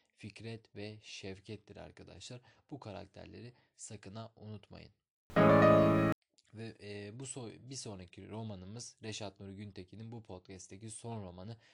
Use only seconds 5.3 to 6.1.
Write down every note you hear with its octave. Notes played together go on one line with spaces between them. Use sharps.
A2 E3 G#3 C#4 D#5
D5
D#5